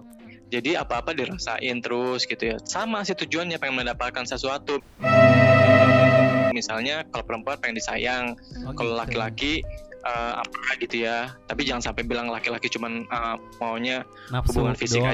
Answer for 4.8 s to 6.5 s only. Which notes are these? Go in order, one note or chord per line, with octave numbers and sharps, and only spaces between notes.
G#2 C3 B3 C4 D#5 E5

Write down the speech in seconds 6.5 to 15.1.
Misalnya kalau perempuan pengen disayang, Oh, kalau gitu. laki-laki uh, apa gitu ya. Tapi jangan sampai bilang laki-laki cuman uh, maunya Nafsu hubungan fisik doang.